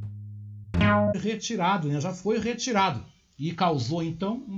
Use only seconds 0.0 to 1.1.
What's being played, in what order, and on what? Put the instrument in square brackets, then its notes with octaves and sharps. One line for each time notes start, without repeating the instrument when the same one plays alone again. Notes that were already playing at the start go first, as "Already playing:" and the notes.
Already playing: [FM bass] G#2
F2
[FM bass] G#2 [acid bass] G#3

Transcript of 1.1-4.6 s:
retirado, né? já foi retirado, e causou então um